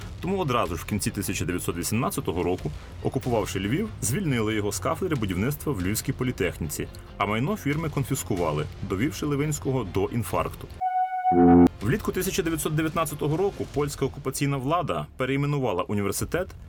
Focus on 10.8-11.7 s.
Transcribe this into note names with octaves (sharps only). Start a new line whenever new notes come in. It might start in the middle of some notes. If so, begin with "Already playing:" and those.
Already playing: F#5
F2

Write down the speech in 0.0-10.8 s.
Тому одразу ж в кінці 1918 року, окупувавши Львів, звільнили його з кафедри будівництва в Львівській політехніці, а майно фірми конфіскували, довівши Левинського до інфаркту.